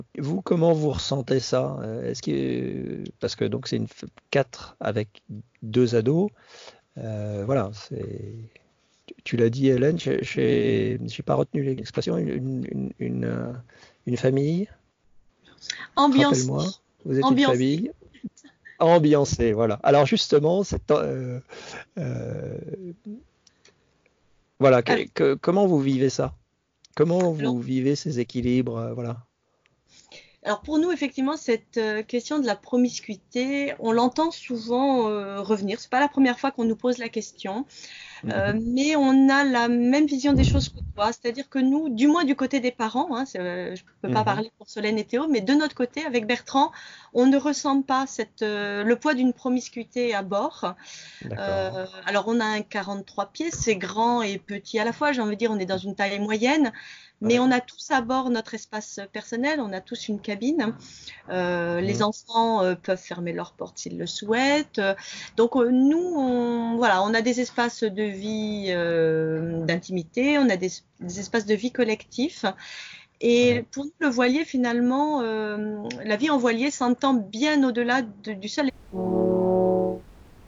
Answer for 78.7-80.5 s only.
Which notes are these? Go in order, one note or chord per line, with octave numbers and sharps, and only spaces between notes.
A2 F#3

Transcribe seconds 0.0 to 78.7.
vous, comment vous ressentez ça? Est-ce que, parce que donc c'est une 4 avec deux ados, voilà, c'est. Tu l'as dit, Hélène, j'ai pas retenu l'expression, une, une, une, famille? Ambiance. Vous êtes une famille? Ambiancé, voilà. Alors justement, c'est euh, euh, voilà, comment vous vivez ça? Comment vous vivez ces équilibres, euh, voilà? Alors pour nous, effectivement, cette question de la promiscuité, on l'entend souvent revenir. C'est pas la première fois qu'on nous pose la question. Euh, mhm. mais on a la même vision des choses que toi, c'est-à-dire que nous, du moins du côté des parents, hein, euh, je ne peux pas mhm. parler pour Solène et Théo, mais de notre côté, avec Bertrand, on ne ressent pas cette, euh, le poids d'une promiscuité à bord. alors on a un 43 pieds, c'est grand et petit à la fois, j'ai envie de dire, on est dans une taille moyenne, mais on a tous à bord notre espace personnel, on a tous une cabine. Euh, Les enfants euh, peuvent fermer leurs portes s'ils le souhaitent. Donc euh, nous, on, voilà, on a des espaces de vie euh, d'intimité, on a des, des, espaces de vie collectifs. Et pour nous, le voilier, finalement, la vie en voilier s'entend bien au-delà du seul